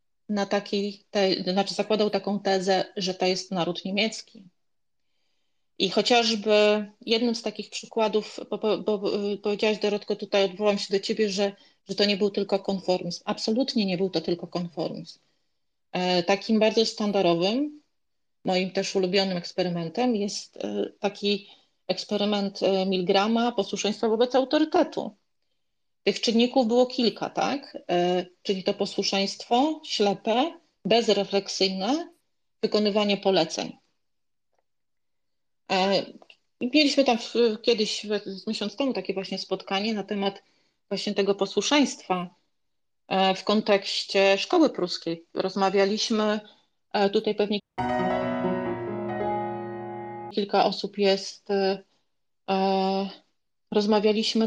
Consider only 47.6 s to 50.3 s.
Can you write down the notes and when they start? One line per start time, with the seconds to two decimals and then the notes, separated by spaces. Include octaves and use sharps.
47.78 B2 F#5 A#5
47.89 D#5 F#5
47.99 F#3 D#5 F#5
48.10 C#5 E5
48.22 B2
48.44 F#3
48.65 A#2
48.88 G#3
49.09 A#2 D#5 F#5
49.20 G#4